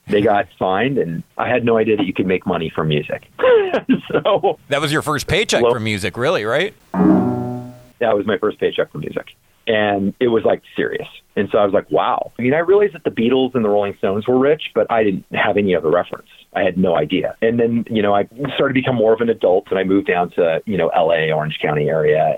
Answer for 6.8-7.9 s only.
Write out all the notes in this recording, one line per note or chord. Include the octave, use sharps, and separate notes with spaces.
F#2
E2
D#3
G2
B2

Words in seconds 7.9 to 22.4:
that was my first paycheck for music. And it was like serious. And so I was like, wow. I mean, I realized that the Beatles and the Rolling Stones were rich, but I didn't have any other reference. I had no idea. And then, you know, I started to become more of an adult and I moved down to, you know, LA, Orange County area.